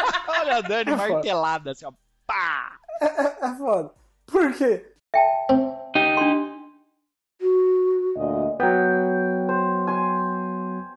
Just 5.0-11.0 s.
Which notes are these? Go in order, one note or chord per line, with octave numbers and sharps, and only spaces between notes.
E5 G5 A5
C4
D#4 G4
D4 C6
F#4
D2 A#2 D#5
F#3 B3 G5
C5
G#5 C6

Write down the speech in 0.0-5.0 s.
olha a Dani É foda. martelada, assim, ó. Pá! É foda. Por quê?